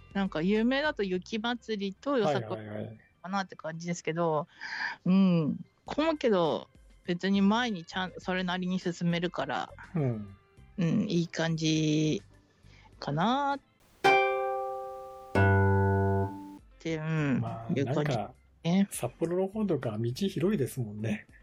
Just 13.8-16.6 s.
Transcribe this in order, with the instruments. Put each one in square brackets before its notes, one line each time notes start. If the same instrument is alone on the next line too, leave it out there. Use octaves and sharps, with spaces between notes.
[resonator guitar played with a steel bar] G4 C5 G5
[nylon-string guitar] G2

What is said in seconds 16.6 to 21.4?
て、うん、まあ、いう感じね。札幌の方とか道広いですもんね。